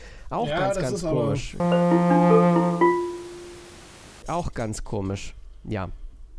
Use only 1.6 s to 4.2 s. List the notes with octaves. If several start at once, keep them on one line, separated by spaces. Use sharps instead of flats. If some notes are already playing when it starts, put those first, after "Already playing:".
Already playing: F3
C5
E4
D4
A4
E4
F4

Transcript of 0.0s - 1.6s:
Auch ja, ganz, ganz komisch.